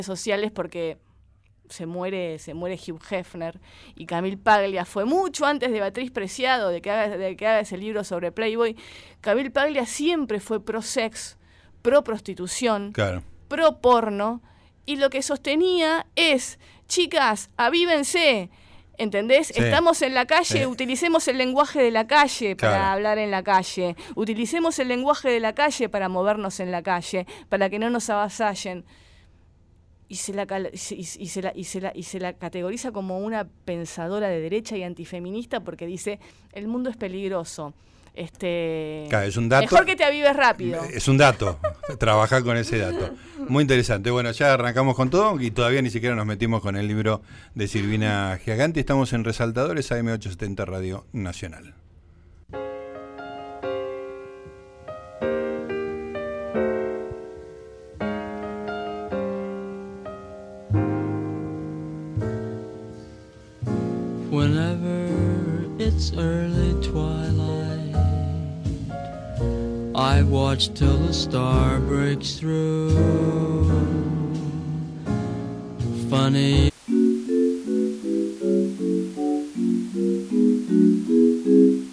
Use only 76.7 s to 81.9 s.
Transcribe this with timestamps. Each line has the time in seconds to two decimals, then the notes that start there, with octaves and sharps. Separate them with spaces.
76.88 A#3 C#4 F#4
77.26 C4 F4 A4
77.64 A3 C#4 F#4 B4
78.02 G#3 C#4 E4 G4 B4
78.40 G3 C4 F4 G#4 C#5
78.78 F#3 A#3 C#4 E4 A4
79.16 D4 F#4 A4 C#5 F#5
79.55 F#3 A#3 C#4 F4
79.92 G3 C4 F4 A#4
80.30 G#3 B3 D#4 G#4
80.68 F#3 A3 D4 F#4
81.07 B3 E4 G#4
81.45 G3 C4 E4 G#4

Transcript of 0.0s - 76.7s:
sociales porque se muere, se muere Hugh Hefner y Camil Paglia fue mucho antes de Beatriz Preciado, de que haga, de que haga ese libro sobre Playboy. Camil Paglia siempre fue pro sex, pro prostitución, pro porno, y lo que sostenía es, chicas, avívense, ¿Entendés? Estamos en la calle, utilicemos el lenguaje de la calle para hablar en la calle, utilicemos el lenguaje de la calle para movernos en la calle, para que no nos avasallen. Y se, la, y, se la, y, se la, y se la categoriza como una pensadora de derecha y antifeminista porque dice, el mundo es peligroso. Este, es un dato. Mejor que te avives rápido. Es un dato, trabajar con ese dato. Muy interesante. Bueno, ya arrancamos con todo y todavía ni siquiera nos metimos con el libro de Silvina Giganti. Estamos en Resaltadores AM870 Radio Nacional. Whenever it's early I watch till the star breaks through. Funny,